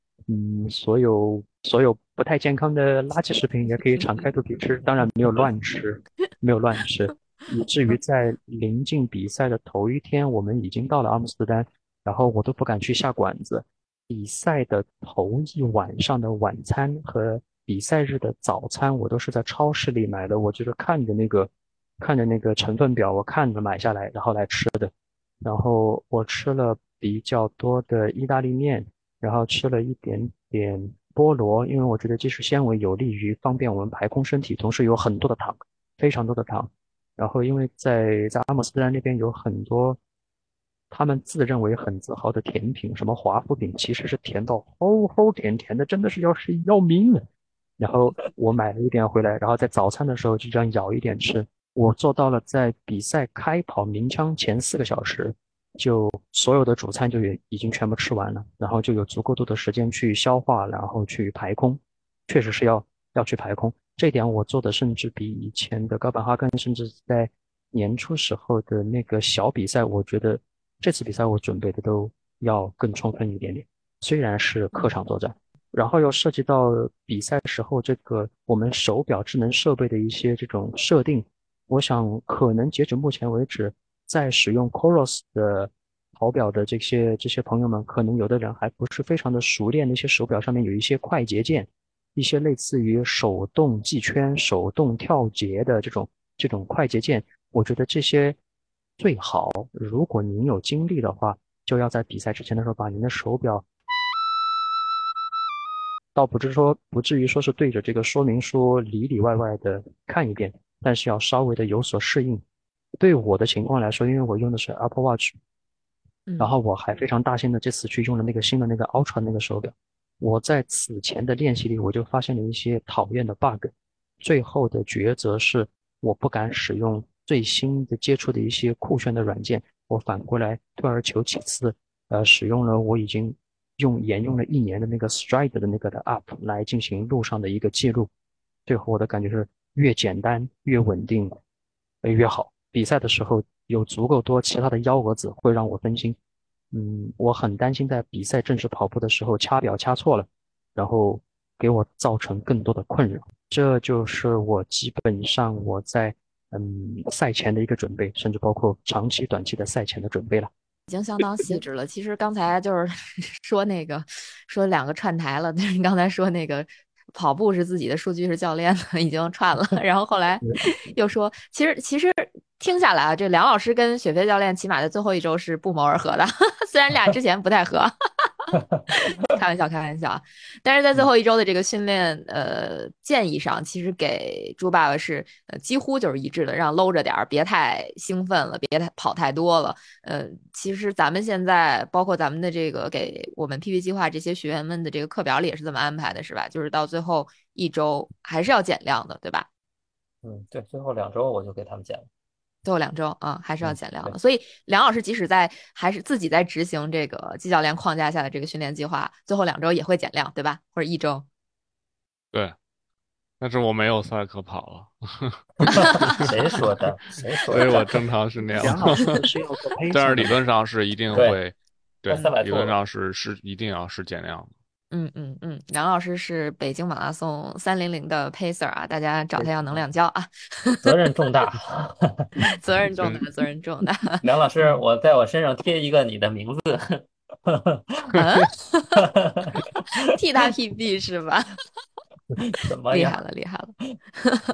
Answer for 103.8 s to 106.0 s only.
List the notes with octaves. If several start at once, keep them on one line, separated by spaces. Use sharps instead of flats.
B5
E6
E6
E6
D6
D#6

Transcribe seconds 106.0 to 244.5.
倒不是说不至于说是对着这个说明书里里外外的看一遍，但是要稍微的有所适应。对我的情况来说，因为我用的是 Apple Watch，然后我还非常大心的这次去用了那个新的那个 Ultra 那个手表，我在此前的练习里我就发现了一些讨厌的 bug。最后的抉择是，我不敢使用最新的接触的一些酷炫的软件，我反过来退而求其次，呃，使用了我已经 用沿用了一年的那个 Stride 的那个的 App 来进行路上的一个记录。最后我的感觉是，越简单越稳定，呃越好。比赛的时候有足够多其他的幺蛾子会让我分心，嗯，我很担心在比赛正式跑步的时候掐表掐错了，然后。给我造成更多的困扰，这就是我基本上我在嗯赛前的一个准备，甚至包括长期、短期的赛前的准备了，已经相当细致了。其实刚才就是说那个说两个串台了，就是你刚才说那个跑步是自己的，数据是教练的，已经串了。然后后来又说，其实其实听下来啊，这梁老师跟雪飞教练起码在最后一周是不谋而合的，虽然俩之前不太合。开玩笑，开玩笑。但是在最后一周的这个训练，呃，建议上，其实给猪爸爸是呃几乎就是一致的，让搂着点儿，别太兴奋了，别太跑太多了。呃，其实咱们现在包括咱们的这个给我们 PP 计划这些学员们的这个课表里也是这么安排的，是吧？就是到最后一周还是要减量的，对吧？嗯，对，最后两周我就给他们减了。最后两周啊，还是要减量的。所以梁老师即使在还是自己在执行这个季教练框架下的这个训练计划，最后两周也会减量，对吧？或者一周？对，但是我没有赛可跑了。谁说的？谁说的？所以我正常训练。梁老师是但是理论上是一定会，对，理论上是是一定要是减量的。嗯嗯嗯，梁老师是北京马拉松三零零的 pacer 啊，大家找他要能量胶啊，责任重大，责任重大，责任重大。梁老师，我在我身上贴一个你的名字，替他 PB 是吧？怎么厉害了，厉害了，